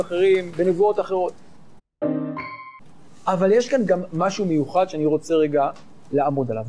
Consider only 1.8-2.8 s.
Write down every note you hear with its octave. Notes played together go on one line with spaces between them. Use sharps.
D#3 C4 D4 D#4
C6 C7 C#7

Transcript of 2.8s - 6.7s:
אבל יש כאן גם משהו מיוחד שאני רוצה רגע לעמוד עליו.